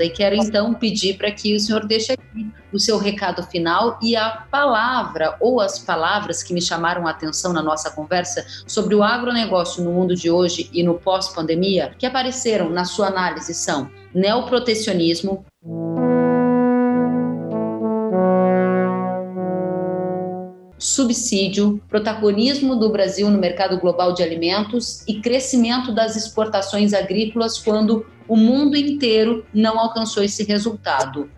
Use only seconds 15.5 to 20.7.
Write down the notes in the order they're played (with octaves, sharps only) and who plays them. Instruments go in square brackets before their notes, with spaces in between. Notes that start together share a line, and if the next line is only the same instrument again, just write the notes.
[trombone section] A2 E3
B3
A2 E3
A3
A3
B2 F#3
A2 E3 F#3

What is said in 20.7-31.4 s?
subsídio, protagonismo do Brasil no mercado global de alimentos e crescimento das exportações agrícolas quando o mundo inteiro não alcançou esse resultado.